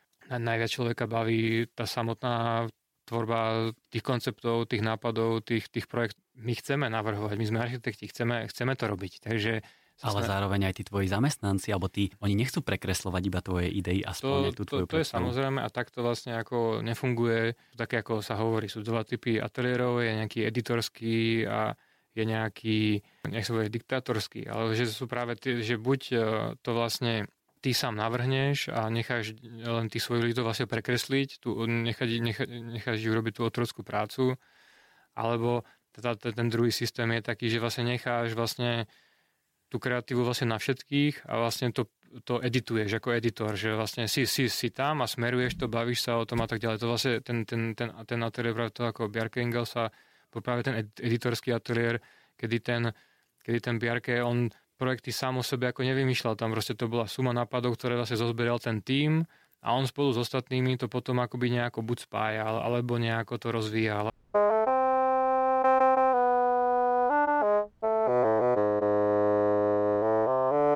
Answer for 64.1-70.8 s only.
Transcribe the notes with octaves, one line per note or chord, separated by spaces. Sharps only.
G#3
A3
C4
C4
C4
C4
B3
D4
D4
G#3
A3
B2
A2
B2
G#2
G#2
A2
C3
D3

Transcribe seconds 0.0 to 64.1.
najviac človeka baví tá samotná tvorba tých konceptov, tých nápadov, tých, tých projektov. My chceme navrhovať, my sme architekti, chceme, chceme to robiť. Takže ale zároveň aj tí tvoji zamestnanci, alebo tí, oni nechcú prekreslovať iba tvoje idei a splňať tú tvoju to, to, je samozrejme a takto vlastne ako nefunguje, také ako sa hovorí, sú dva typy ateliérov, je nejaký editorský a je nejaký, nech sa povie, diktátorský, ale že sú práve tie, že buď e, to vlastne ty sám navrhneš a necháš len tých svojich ľudí vlastne prekresliť, tu, necháš, necháš, necháš ich urobiť tú otrockú prácu, alebo teda ten druhý systém je taký, že vlastne necháš vlastne tú kreatívu vlastne na všetkých a vlastne to, to edituješ ako editor, že vlastne si, si, si tam a smeruješ to, bavíš sa o tom a tak ďalej. To vlastne ten, ten, ten, ten ateliér, práve to ako Bjarke bol práve ten editorský ateliér, kedy ten, kedy ten Bjarke, on projekty sám o sebe ako nevymýšľal. Tam proste to bola suma nápadov, ktoré vlastne zozberal ten tím a on spolu s ostatnými to potom akoby nejako buď spájal, alebo nejako to rozvíjal